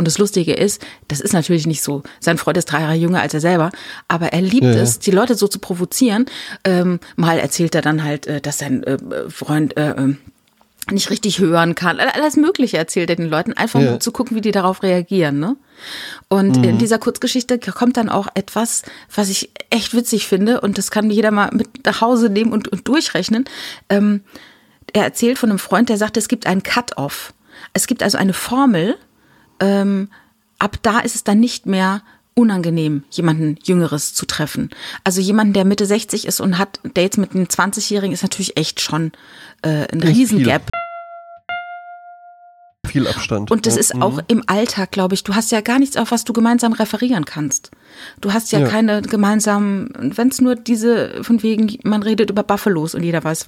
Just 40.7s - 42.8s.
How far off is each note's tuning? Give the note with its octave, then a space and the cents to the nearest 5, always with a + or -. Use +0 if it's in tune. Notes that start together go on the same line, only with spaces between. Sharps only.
F5 -30
F5 +15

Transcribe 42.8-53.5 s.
Viel, viel Abstand. Und das ja. ist auch mhm. im Alltag, glaube ich. Du hast ja gar nichts, auf was du gemeinsam referieren kannst. Du hast ja, ja. keine gemeinsamen, wenn es nur diese, von wegen, man redet über Buffalos und jeder weiß,